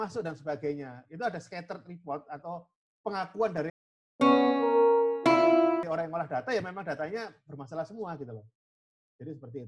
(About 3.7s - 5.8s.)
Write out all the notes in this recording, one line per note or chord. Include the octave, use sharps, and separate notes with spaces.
B3 C#4
A#4
E4 F4